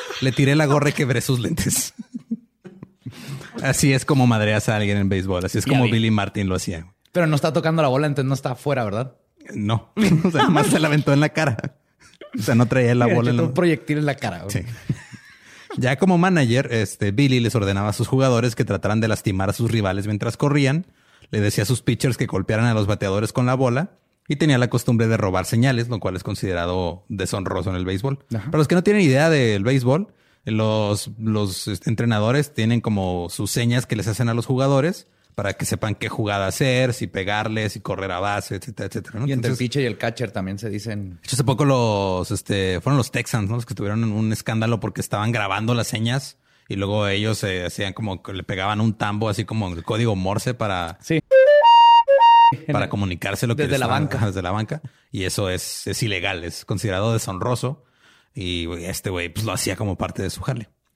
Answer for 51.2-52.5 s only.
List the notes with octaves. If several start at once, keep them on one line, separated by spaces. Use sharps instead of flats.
C5
D5
A#5
C#5
A#5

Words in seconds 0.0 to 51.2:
Le tiré la gorra y quebré sus lentes. Así es como madreas a alguien en béisbol. Así es como Billy Martin lo hacía. Pero no está tocando la bola, entonces no está afuera, ¿verdad? No. O sea, más se la aventó en la cara. O sea, no traía la bola. en la... un proyectil en la cara. Sí. Ya como manager, este Billy les ordenaba a sus jugadores que trataran de lastimar a sus rivales mientras corrían. Le decía a sus pitchers que golpearan a los bateadores con la bola y tenía la costumbre de robar señales, lo cual es considerado deshonroso en el béisbol. Para los que no tienen idea del béisbol, los, los este, entrenadores tienen como sus señas que les hacen a los jugadores para que sepan qué jugada hacer, si pegarles, si correr a base, etcétera, etcétera. Y entre el pitcher y el catcher también se dicen. Hace poco los, este, fueron los Texans, ¿no? Los que tuvieron un escándalo porque estaban grabando las señas y luego ellos se hacían como que le pegaban un tambo así como el código Morse para,